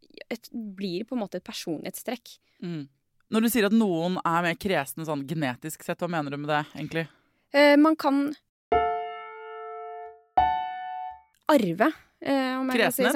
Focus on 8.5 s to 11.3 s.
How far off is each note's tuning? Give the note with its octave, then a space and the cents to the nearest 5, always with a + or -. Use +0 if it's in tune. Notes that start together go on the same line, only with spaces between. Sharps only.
A4 +0 F5 +15
F#5 +0 A5 +0